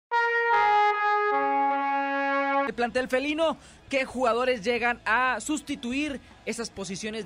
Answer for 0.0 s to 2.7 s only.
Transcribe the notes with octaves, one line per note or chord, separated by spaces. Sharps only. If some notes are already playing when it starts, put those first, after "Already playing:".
A#4
G#4
G#4
C#4
C#4